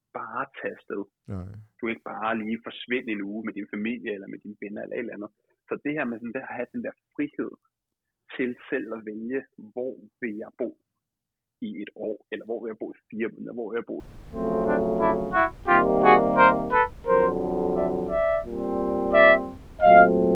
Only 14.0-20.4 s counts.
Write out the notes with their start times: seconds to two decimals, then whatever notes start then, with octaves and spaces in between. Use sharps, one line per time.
14.30 F2 C#3 F#3 A3 C4
14.64 C4 D4
14.99 D4 E4
15.33 E4 F#4
15.67 C3 D#3 G3 A#3 F4 G4
16.03 F#4 G#4
16.36 A#4 C5
16.71 A4 B4
17.05 F2 D3 F#3 A#4 C5
17.74 D5 E5
18.08 D5 E5
18.43 A#2 G3 C4
19.11 D5 E5
19.80 A#2 F#3 A3 C4 D#5 F5